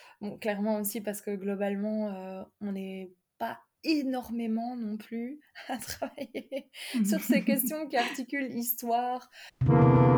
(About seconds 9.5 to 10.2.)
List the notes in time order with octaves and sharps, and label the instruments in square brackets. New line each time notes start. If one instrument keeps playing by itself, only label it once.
[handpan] C3
[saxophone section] E2 E3 A#3 D4 [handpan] D3
[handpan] C3
C3